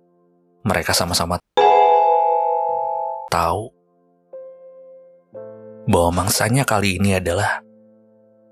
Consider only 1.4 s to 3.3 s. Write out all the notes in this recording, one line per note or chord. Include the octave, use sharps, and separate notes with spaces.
G#4 B4 C5 E5 F#5 G#5 A5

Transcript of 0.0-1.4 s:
mereka sama-sama